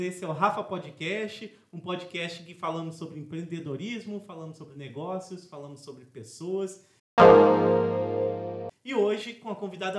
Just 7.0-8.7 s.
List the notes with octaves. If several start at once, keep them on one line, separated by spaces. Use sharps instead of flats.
G#2 F3 A#3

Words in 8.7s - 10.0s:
e hoje com uma convidada